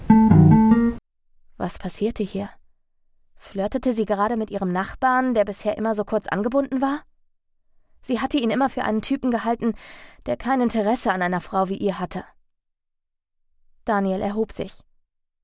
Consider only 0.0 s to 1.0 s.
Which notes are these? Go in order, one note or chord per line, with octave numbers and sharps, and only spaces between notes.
A3
G2 D#3 F#3 G#3
A3
A#3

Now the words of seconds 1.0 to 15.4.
Was passierte hier? Flirtete sie gerade mit ihrem Nachbarn, der bisher immer so kurz angebunden war? Sie hatte ihn immer für einen Typen gehalten, der kein Interesse an einer Frau wie ihr hatte. Daniel erhob sich.